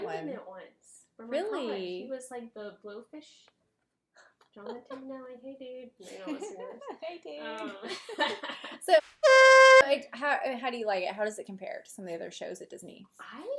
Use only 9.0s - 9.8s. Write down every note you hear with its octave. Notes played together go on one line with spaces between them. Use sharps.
D#5
C5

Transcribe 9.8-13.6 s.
it, how how do you like it? How does it compare to some of the other shows at Disney? I